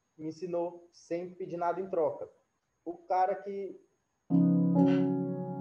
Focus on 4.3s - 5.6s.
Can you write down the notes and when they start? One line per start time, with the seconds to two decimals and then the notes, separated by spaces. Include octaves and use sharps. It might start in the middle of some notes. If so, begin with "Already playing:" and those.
Already playing: C#3 F3 B3 D#4
4.74 C#3 F#3 C#4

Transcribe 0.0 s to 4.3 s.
me ensinou sem pedir nada em troca. O cara que,